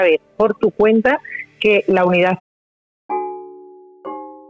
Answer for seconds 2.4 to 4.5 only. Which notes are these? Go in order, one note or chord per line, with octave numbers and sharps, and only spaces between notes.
D4 F#4 A4 G#5
D#4 G4 C5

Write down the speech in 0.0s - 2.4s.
vez por tu cuenta, que la unidad